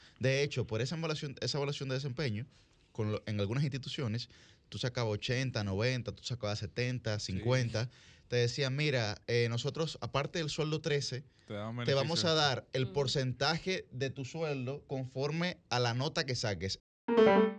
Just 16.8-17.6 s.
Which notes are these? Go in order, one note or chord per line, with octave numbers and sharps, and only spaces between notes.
A#3
A3
G3
A3